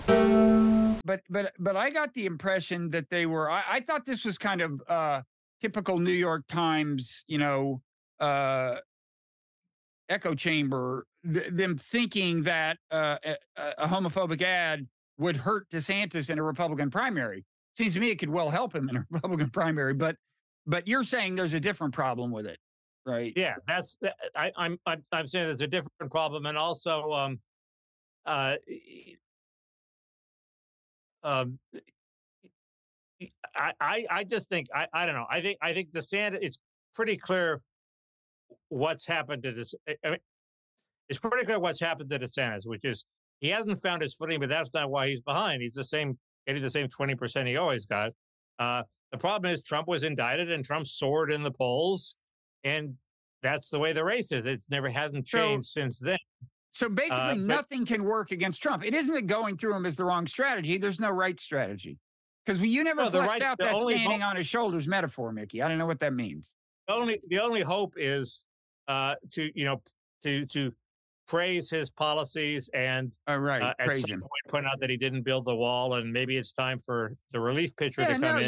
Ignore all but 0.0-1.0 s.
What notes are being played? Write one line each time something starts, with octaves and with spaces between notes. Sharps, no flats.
A3 G4 A#4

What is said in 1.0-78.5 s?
But but but I got the impression that they were. I, I thought this was kind of uh, typical New York Times. You know, uh, echo chamber. Th- them thinking that uh, a, a homophobic ad would hurt DeSantis in a Republican primary. Seems to me it could well help him in a Republican primary, but but you're saying there's a different problem with it, right? Yeah, that's I, I'm I'm I'm saying there's a different problem, and also um uh um I I I just think I I don't know I think I think DeSantis it's pretty clear what's happened to this. I mean, it's pretty clear what's happened to DeSantis, which is he hasn't found his footing, but that's not why he's behind. He's the same getting the same 20% he always got. Uh, the problem is Trump was indicted and Trump soared in the polls. And that's the way the race is. It never hasn't changed so, since then. So basically, uh, but, nothing can work against Trump. It isn't that going through him is the wrong strategy. There's no right strategy. Because you never fleshed right, out that standing hope, on his shoulders metaphor, Mickey. I don't know what that means. The only the only hope is uh, to you know to to praise his policies and oh, right. Uh, at praise some him. point point out that he didn't build the wall and maybe it's time for the relief pitcher yeah, to come no, in.